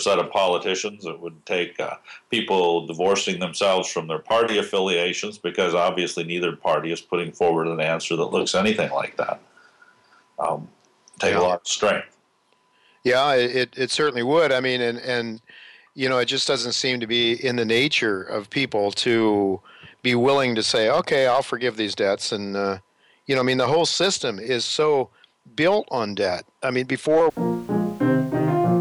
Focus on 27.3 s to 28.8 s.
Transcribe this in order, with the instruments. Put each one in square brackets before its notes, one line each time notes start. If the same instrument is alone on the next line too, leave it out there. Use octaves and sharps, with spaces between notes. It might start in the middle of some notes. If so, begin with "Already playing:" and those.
[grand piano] A#2 F3 A#3
A#2 F3 G#3
C3 D#3 C4
C3 D#3 D#4
F4
A#2 F3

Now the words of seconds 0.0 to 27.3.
set of politicians. It would take uh, people divorcing themselves from their party affiliations because obviously neither party is putting forward an answer that looks anything like that. Um, take a lot of strength. Yeah, it, it certainly would. I mean, and, and, you know, it just doesn't seem to be in the nature of people to be willing to say, okay, I'll forgive these debts. And, uh, you know, I mean, the whole system is so built on debt. I mean, before